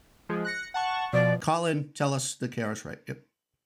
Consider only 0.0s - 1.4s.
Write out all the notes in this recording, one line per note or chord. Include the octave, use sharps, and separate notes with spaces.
F3 G#3
F#6 A#6 C#7
F#5 A5 C#6
B2 F3 D5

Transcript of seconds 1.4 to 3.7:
Call in. Tell us the KR right. Yep.